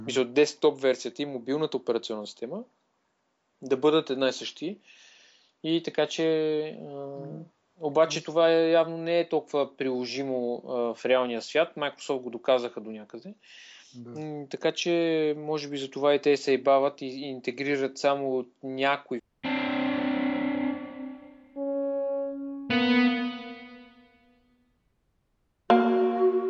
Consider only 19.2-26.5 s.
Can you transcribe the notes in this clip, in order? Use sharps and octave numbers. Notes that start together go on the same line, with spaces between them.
C4 D4
C#4
A#3 B3
A#3 F#4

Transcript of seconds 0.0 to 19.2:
Мисля, десктоп версията и мобилната операционна система да бъдат една и същи. И така че а. Обаче това е, явно не е толкова приложимо а, в реалния свят. Microsoft го доказаха до някъде. Да. Така че, може би за това и те се бават и, и интегрират само някои